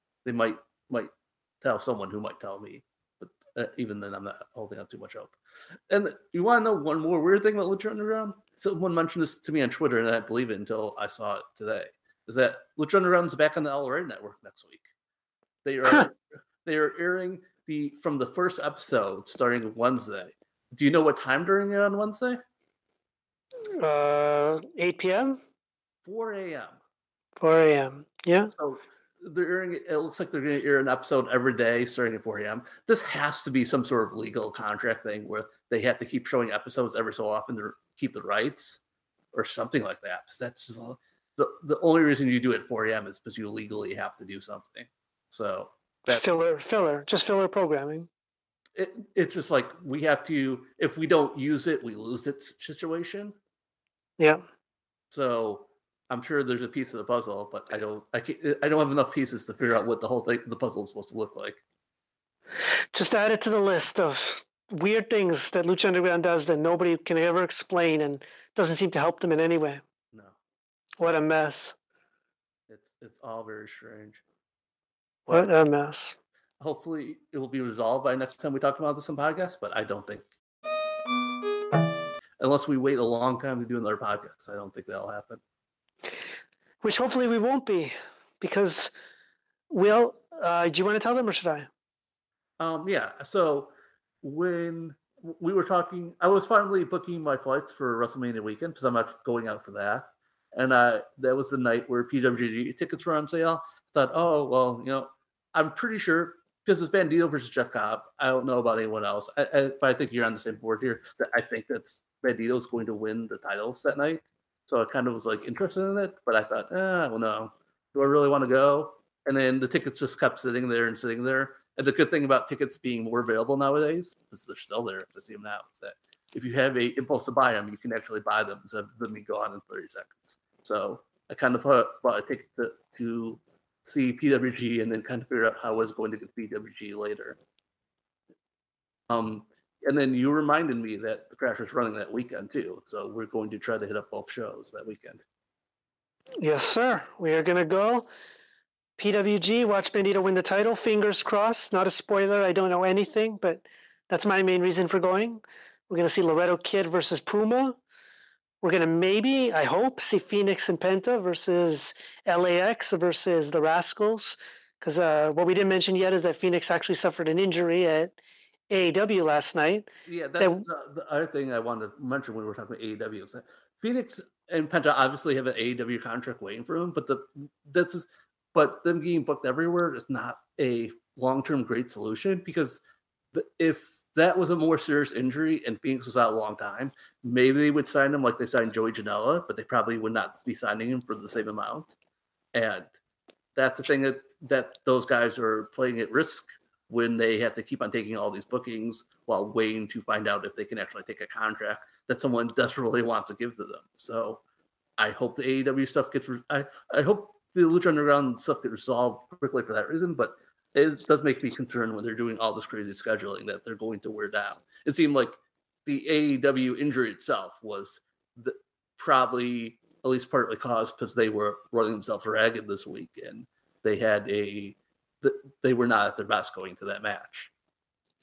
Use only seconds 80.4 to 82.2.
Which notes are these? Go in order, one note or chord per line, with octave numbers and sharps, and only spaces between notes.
D#5
B3 D6
G#4
C#3 E3 D5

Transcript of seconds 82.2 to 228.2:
unless we wait a long time to do another podcast, I don't think that'll happen. Which hopefully we won't be, because Will, uh, do you want to tell them or should I? Um, yeah. So when we were talking, I was finally booking my flights for WrestleMania weekend because I'm not going out for that. And uh, that was the night where PWG tickets were on sale. I thought, oh well, you know, I'm pretty sure because it's Bandito versus Jeff Cobb. I don't know about anyone else, I, I, but I think you're on the same board here. That I think that's Bandito's going to win the titles that night. So I kind of was like interested in it, but I thought, eh, I don't know. Do I really want to go? And then the tickets just kept sitting there and sitting there. And the good thing about tickets being more available nowadays, because they're still there, I see them now, is that if you have a impulse to buy them, you can actually buy them instead of them being gone in 30 seconds. So I kind of put, bought a ticket to, to see PWG and then kind of figure out how I was going to get PWG later. Um, and then you reminded me that the Crasher's running that weekend too. So we're going to try to hit up both shows that weekend. Yes, sir. We are going to go. PWG, watch Bandito win the title. Fingers crossed. Not a spoiler. I don't know anything, but that's my main reason for going. We're going to see Laredo Kid versus Puma. We're going to maybe, I hope, see Fenix and Penta versus LAX versus the Rascals. Because uh, what we didn't mention yet is that Fenix actually suffered an injury at AAW last night. Yeah, that's the, the other thing I wanted to mention when we were talking about AEW is that Fenix and Penta obviously have an AEW contract waiting for them, but the that's just, but them getting booked everywhere is not a long term great solution because the, if that was a more serious injury and Fenix was out a long time, maybe they would sign him like they signed Joey Janela, but they probably would not be signing him for the same amount. And that's the thing that that those guys are playing at risk when they have to keep on taking all these bookings while waiting to find out if they can actually take a contract that someone desperately wants to give to them. So I hope the AEW stuff gets. Re- I I hope the Lucha Underground stuff gets resolved quickly for that reason. But it does make me concerned when they're doing all this crazy scheduling that they're going to wear down. It seemed like the AEW injury itself was the, probably at least partly caused because they were running themselves ragged this week and they had a they were not at their best going to that match.